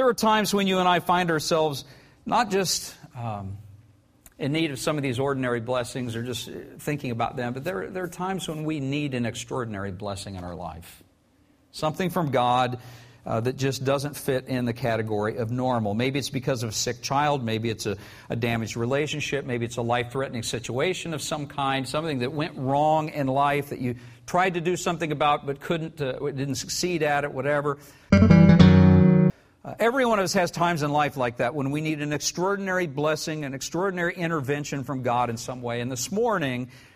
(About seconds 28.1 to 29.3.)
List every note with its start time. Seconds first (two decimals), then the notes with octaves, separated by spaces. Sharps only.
28.12 F#2 G3
28.22 A3
28.30 E3 G3
28.49 E3
28.59 F#2 D#3 F#3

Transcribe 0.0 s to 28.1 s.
there are times when you and I find ourselves not just um, in need of some of these ordinary blessings or just thinking about them, but there, there are times when we need an extraordinary blessing in our life. Something from God uh, that just doesn't fit in the category of normal. Maybe it's because of a sick child, maybe it's a, a damaged relationship, maybe it's a life threatening situation of some kind, something that went wrong in life that you tried to do something about but couldn't, uh, didn't succeed at it, whatever.